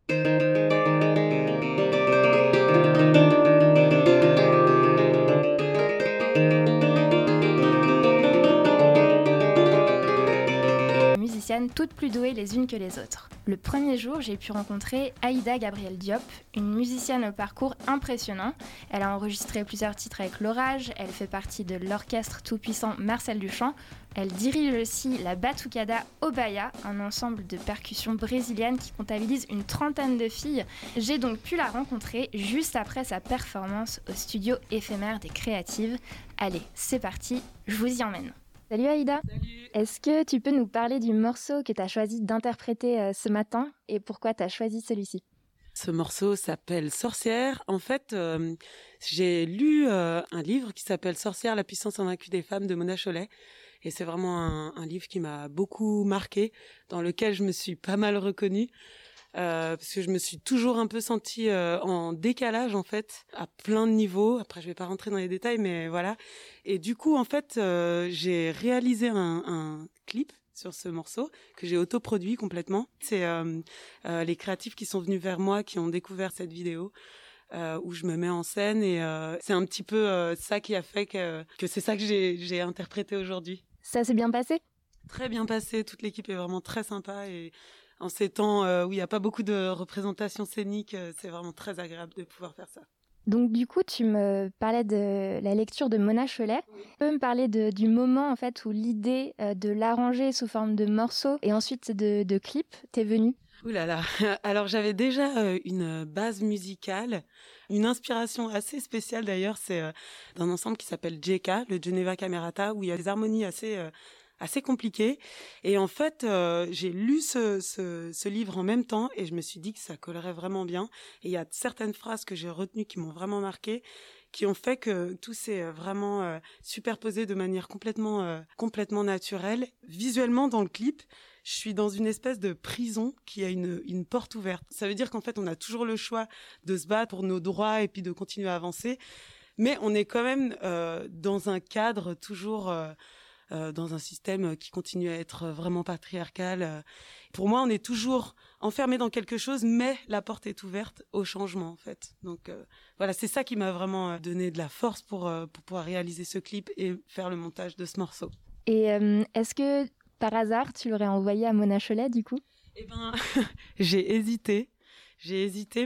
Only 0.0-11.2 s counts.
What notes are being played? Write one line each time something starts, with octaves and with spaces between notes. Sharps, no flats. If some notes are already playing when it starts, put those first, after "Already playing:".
D#3 C5
D#3
D#3
G#3
G#3 D5
D#3
G#3
G#3
C3
A#3
C3
G3
C3 D5
C3
C5
A#3
C3 G#4
G3 G4
D#3
F4
D#3
D#3 D#4
D#3 D4
D#3
D#3
D#3
C3 D4
C3 D4
C3 F4
D#3 F4
G#3 G4
G#3
C3
D#3
G#3
G#3
D3
D3
D3 G#4
G#3 A#4
G#3
C5
G#3
A#3 G#4
D#3
A#3
A#3
D#3 D4
A#3 D#4
A#3 F4
D#3 G#4
A#3 G4
C3 D#4
C3
C4
C3
A#3 C4
C3 D4
F3
D#4
F3
G#3 D4
D3
G#3 D#4
D3
D3 G4
G#3
D3 F4
G4
G#3 F4
C3 G4
G3
G#4
C3
A#4
G3
C3 D5
C3
C5
C3
A#4
C3
C5